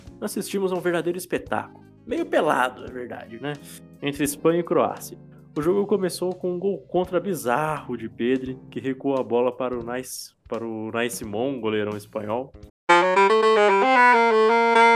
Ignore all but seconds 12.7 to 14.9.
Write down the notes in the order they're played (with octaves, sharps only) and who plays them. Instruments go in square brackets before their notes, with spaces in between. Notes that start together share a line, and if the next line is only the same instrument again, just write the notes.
[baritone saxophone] F3
F#3
G3
A3
A3
G#3
G3
C4
B3
A#3
A3
A#3
A#3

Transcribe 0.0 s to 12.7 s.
assistimos a um verdadeiro espetáculo. Meio pelado, é verdade, né? Entre Espanha e Croácia. O jogo começou com um gol contra bizarro de Pedri, que recuou a bola para o Nice, para o Nice goleirão espanhol,